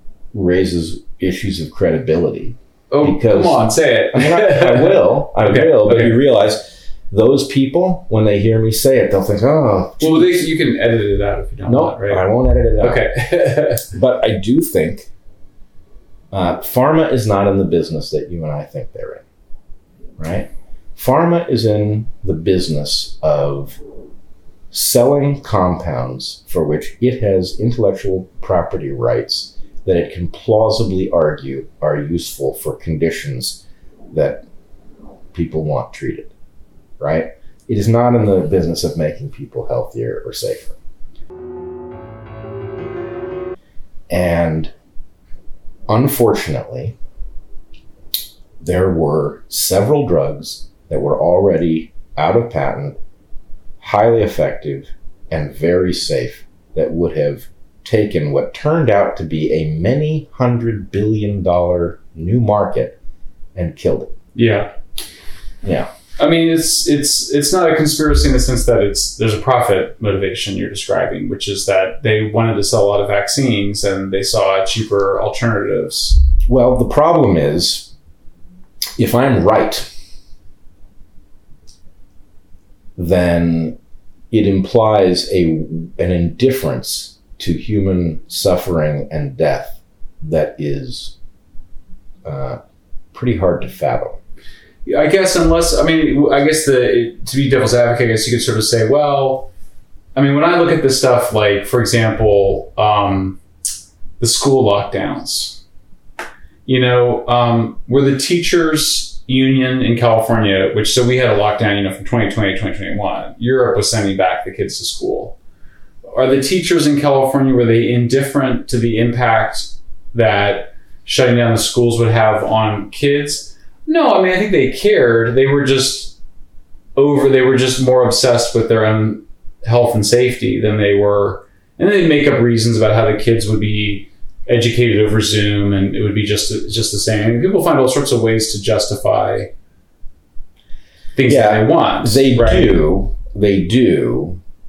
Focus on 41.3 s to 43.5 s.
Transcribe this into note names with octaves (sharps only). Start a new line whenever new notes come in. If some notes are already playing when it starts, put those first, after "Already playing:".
Already playing: E1 C#3 F3 F#4
E2
F3
C#3
A1
A1
A1
A1 G4
A1 F#4
D#3 F4
F#3 F4
C2
F#4
D#3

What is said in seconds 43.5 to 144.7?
And unfortunately, there were several drugs that were already out of patent, highly effective, and very safe that would have taken what turned out to be a many hundred billion dollar new market and killed it. yeah. Yeah. I mean, it's it's it's not a conspiracy in the sense that it's there's a profit motivation you're describing, which is that they wanted to sell a lot of vaccines and they saw cheaper alternatives. Well, the problem is if I'm right, then it implies a an indifference to human suffering and death that is uh, pretty hard to fathom. I guess unless I mean I guess the to be devil's advocate, I guess you could sort of say, well, I mean when I look at this stuff, like for example, um, the school lockdowns, you know, um, were the teachers union in California, which so we had a lockdown, you know, from 2020 to 2021. Europe was sending back the kids to school. Are the teachers in California were they indifferent to the impact that shutting down the schools would have on kids? No, I mean I think they cared. They were just over. They were just more obsessed with their own health and safety than they were, and then they make up reasons about how the kids would be educated over Zoom, and it would be just just the same. Mean, people find all sorts of ways to justify things Yeah, that they want. They right? do. They do.